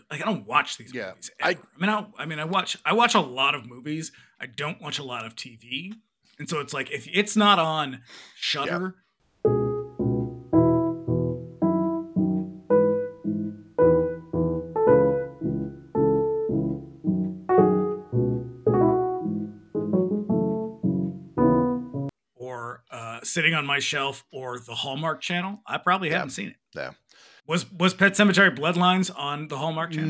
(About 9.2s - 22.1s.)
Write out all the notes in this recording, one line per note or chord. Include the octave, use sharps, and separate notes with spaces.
C#2 B2 G#4
C#2 B2
E2 B2 E4
E2 B2
F#2 D#3 E4
F#2 D#3
G#2 E3 B4
G#2 E3
E2 D#3 B4
E2 D#3
A4
C#2 C#3 E3 B4
C#2 C#3 E3
C#2 C#3 E3 A4
C#2 C#3 E3
F#2 D#3
F#4
F#2 D#3 G#4
C#2 B2
C#2 B2 G#4
F#4
E4
F#4
G#2 E3
G#2 E3 G#3
F#3
G#3
F#2 C#3 E3 A3
F#2 C#3 E3
D#2 C#3 E3 B3
C#3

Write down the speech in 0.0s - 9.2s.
like I don't watch these Yeah, movies. I- Ever. I, mean, I, I mean, I watch I watch a lot of movies. I don't watch a lot of TV, and so it's like if it's not on Shudder